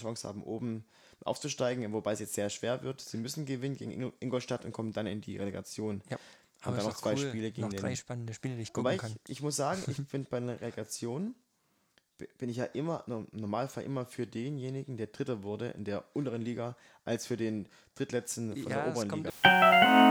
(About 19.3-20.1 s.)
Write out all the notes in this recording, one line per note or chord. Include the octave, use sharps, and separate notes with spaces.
F#3 G5
E5
F5
A3 C4 D#4 F#5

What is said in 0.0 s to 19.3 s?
Chance haben, oben aufzusteigen, wobei es jetzt sehr schwer wird. Sie müssen gewinnen gegen Ing- Ingolstadt und kommen dann in die Relegation. Ja, Haben dann ist noch zwei cool. Spiele gegen noch den drei spannende Spiele, die ich gucken Wobei kann. ich, ich muss sagen, ich finde bei einer Relegation bin ich ja immer, im Normalfall immer für denjenigen, der Dritter wurde in der unteren Liga, als für den Drittletzten von Ja, der es oberen kommt Liga.